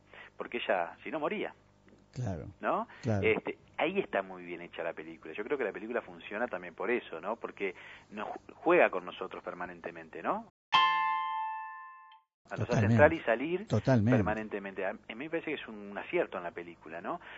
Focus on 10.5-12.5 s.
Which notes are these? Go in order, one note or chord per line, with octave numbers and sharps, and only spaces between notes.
A5 C6